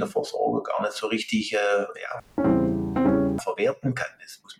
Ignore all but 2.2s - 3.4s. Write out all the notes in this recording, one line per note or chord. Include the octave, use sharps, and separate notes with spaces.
C#4
E2 C#3 E3 G3 C4
C4
E2 C#3 E3 G3 C#4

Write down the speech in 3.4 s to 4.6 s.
verwerten kann. Das muss